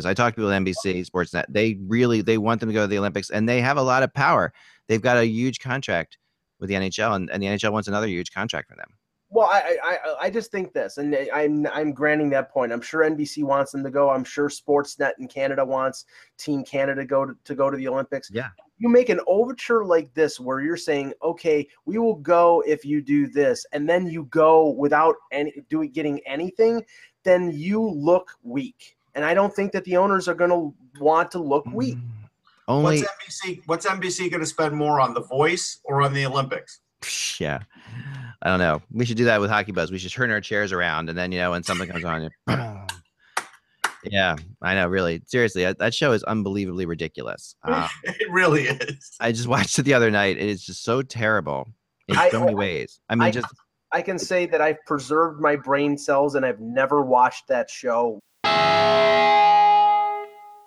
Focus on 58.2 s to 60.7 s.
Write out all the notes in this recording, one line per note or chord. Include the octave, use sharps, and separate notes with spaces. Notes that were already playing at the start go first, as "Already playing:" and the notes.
G#4 E5